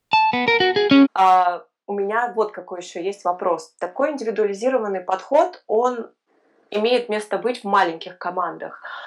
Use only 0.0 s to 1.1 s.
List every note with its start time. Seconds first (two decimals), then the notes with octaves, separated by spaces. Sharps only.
0.13 A5
0.33 B3
0.48 A#4
0.60 F#4
0.76 G#4
0.91 C#4